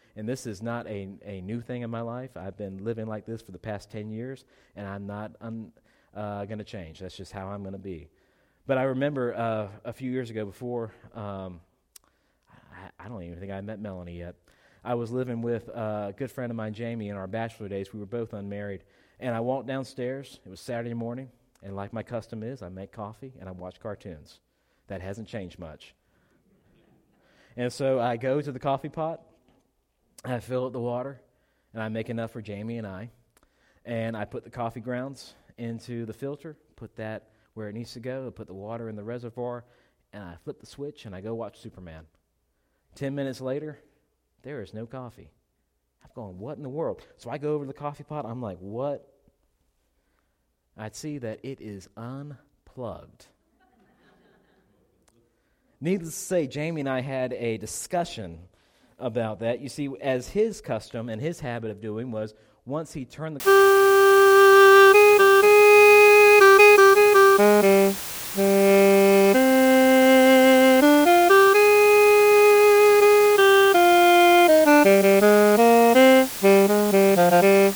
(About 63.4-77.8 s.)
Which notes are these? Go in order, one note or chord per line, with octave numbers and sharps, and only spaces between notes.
G4
G#4
G4
G#4
G4
G#4
G4
G#4
G4
G#3
G3
G3
C4
D4
F4
G4
G#4
G#4
G4
F4
D#4
D4
G3
G3
G#3
A#3
C4
G3
G#3
G3
F3
F3
G3